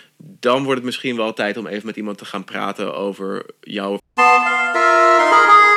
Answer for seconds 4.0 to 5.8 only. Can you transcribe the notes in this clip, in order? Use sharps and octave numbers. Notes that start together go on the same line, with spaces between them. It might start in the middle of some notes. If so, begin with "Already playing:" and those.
B3 A5 C6
F5
F4 A#4 E5
D#4 C6
G#4 A#4 B5
G#4